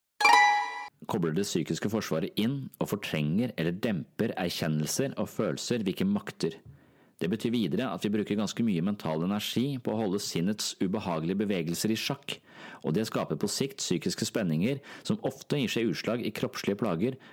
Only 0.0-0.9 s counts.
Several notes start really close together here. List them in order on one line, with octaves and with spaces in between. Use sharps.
G#5 D6 A#5 B5